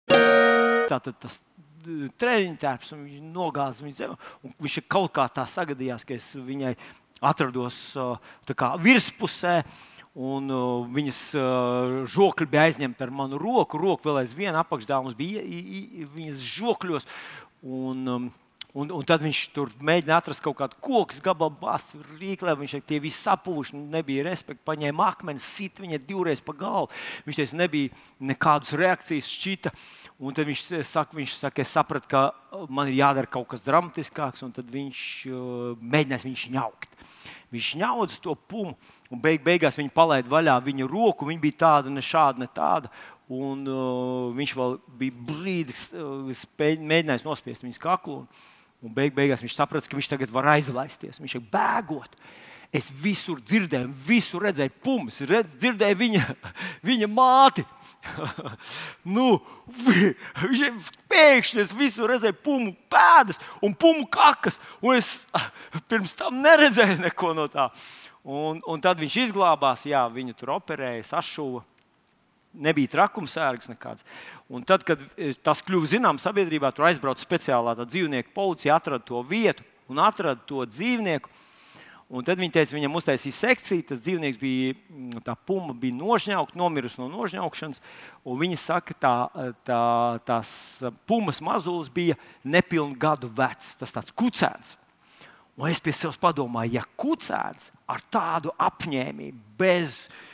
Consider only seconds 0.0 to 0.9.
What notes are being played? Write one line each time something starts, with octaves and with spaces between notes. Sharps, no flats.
A#3 A#4 C#5 D#5 F#5 G5